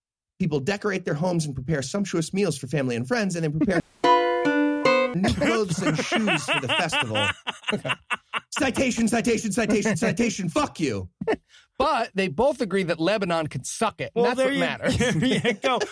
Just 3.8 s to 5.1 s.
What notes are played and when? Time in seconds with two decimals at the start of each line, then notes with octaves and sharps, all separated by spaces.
4.04 F4 B4
4.45 D4
4.85 B3 C5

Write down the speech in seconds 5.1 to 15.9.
new clothes and shoes for the festival. citation, citation, citation, citation. Fuck you. But they both agree that Lebanon can suck it. and that's there what you, matters. there you go.